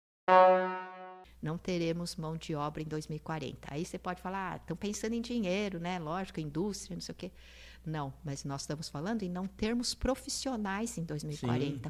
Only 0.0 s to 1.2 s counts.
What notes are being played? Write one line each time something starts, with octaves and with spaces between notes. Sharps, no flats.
F#3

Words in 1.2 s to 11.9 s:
não teremos mão de obra em 2040. Aí você pode falar: ah, estão pensando em dinheiro, né? Lógico, indústria, não sei o quê. Não, mas nós estamos falando em não termos profissionais em 2040.